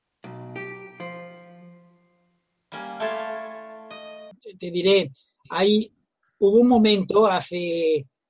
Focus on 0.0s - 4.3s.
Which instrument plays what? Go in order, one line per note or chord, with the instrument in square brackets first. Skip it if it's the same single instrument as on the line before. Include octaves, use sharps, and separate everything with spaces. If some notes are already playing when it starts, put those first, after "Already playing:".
[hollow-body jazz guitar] B1
G4
F3
[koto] G3 A#3 C#4
A3 E4 F4 C#5 D5 A5
D#5